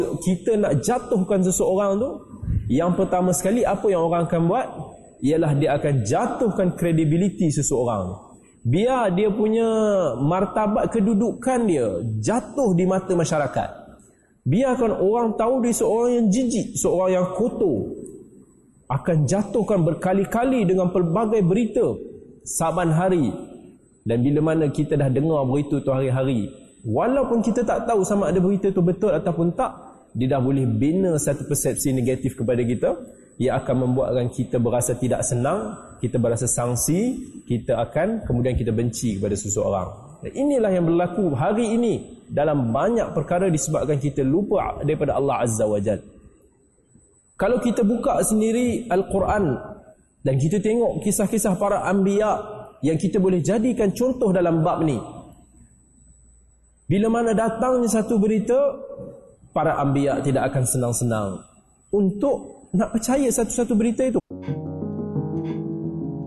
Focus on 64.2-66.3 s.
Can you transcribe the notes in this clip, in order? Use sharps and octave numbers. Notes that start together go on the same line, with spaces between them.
F#2
D#3
F#2
G#3
G#3
D#3
E3
G#3
E3
E2
C#3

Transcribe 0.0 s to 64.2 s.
kita nak jatuhkan seseorang tu yang pertama sekali apa yang orang akan buat? Ialah dia akan jatuhkan kredibiliti seseorang. Biar dia punya martabat kedudukan dia jatuh di mata masyarakat. Biarkan orang tahu dia seorang yang jijik seorang yang kotor. Akan jatuhkan berkali-kali dengan pelbagai berita saban hari. Dan bila mana kita dah dengar berita tu hari-hari walaupun kita tak tahu sama ada berita tu betul ataupun tak dia dah boleh bina satu persepsi negatif kepada kita ia akan membuatkan kita berasa tidak senang kita berasa sangsi kita akan kemudian kita benci kepada seseorang dan inilah yang berlaku hari ini dalam banyak perkara disebabkan kita lupa daripada Allah Azza wa Jalla kalau kita buka sendiri Al-Quran dan kita tengok kisah-kisah para anbiya yang kita boleh jadikan contoh dalam bab ni. Bila mana datangnya satu berita, para anbiya tidak akan senang-senang. Untuk nak percaya satu-satu berita itu.